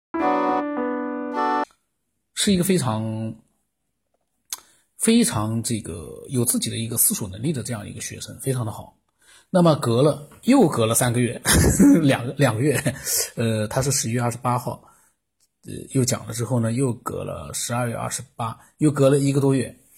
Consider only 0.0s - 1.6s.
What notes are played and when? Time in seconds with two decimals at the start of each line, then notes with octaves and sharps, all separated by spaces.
0.14 E4
0.20 F#3 B3 D4 F#4
0.49 D4
0.77 B3
1.33 D4 F#4 A4 D5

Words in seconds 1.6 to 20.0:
是一个非常非常这个有自己的一个思索能力的这样一个学生，非常的好。那么隔了又隔了三个月，两个两个月，呃，他是十一月二十八号，呃，又讲了之后呢，又隔了十二月二十八，又隔了一个多月。